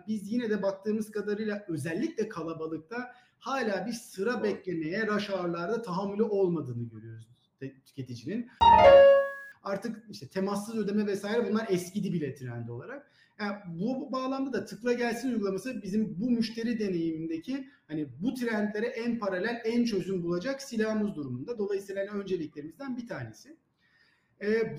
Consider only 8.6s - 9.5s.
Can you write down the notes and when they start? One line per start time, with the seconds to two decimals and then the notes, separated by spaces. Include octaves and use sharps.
8.61 A#5
8.67 A5
8.72 D#5
8.78 F5
8.84 C#5